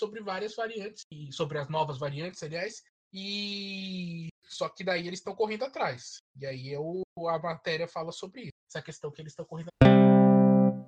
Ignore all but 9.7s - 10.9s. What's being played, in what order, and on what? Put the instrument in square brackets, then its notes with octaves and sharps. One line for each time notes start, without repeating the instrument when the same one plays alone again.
[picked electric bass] C3 G3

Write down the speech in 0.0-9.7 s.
sobre várias variantes, e sobre as novas variantes, aliás, e só que daí eles estão correndo atrás. E aí eu, a matéria fala sobre isso, essa questão que eles estão correndo